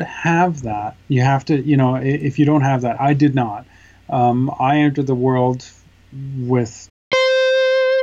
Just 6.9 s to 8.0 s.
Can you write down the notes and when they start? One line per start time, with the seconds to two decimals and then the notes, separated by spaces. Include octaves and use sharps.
7.13 C5